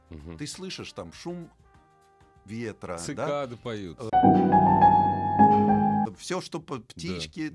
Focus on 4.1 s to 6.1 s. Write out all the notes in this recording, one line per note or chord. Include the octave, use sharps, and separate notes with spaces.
F#5
G2 D#3 F#3 B3 E4 G5
G#5
A5
G#5
G#2 D#3 G#3 G#5
G5